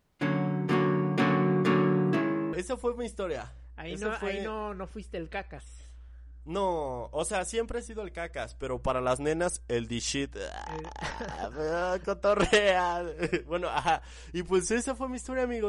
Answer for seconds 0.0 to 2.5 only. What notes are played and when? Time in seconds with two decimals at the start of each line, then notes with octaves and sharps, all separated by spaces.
0.21 D3 F#3 A#3 C#4 F#4
0.69 D3 F#3 A#3 C#4 F#4
1.18 D3 F#3 A#3 C#4 F#4
1.65 D3 F#3 A#3 C#4 F#4
2.13 D#3 G#3 C#4 E4